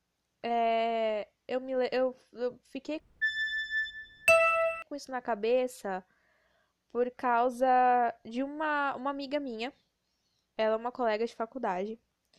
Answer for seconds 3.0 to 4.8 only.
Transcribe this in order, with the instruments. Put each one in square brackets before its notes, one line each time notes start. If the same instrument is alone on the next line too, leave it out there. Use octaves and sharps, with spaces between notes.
[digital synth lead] A6
[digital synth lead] E5 [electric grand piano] E7